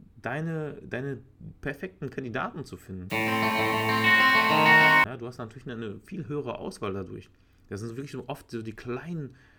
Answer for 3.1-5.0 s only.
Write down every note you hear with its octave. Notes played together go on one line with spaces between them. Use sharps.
A2
C4
A3
A2
A2
C4
F#4
C4
A3
D#3
F#4
C4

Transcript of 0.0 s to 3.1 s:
deine, deine perfekten Kandidaten zu finden.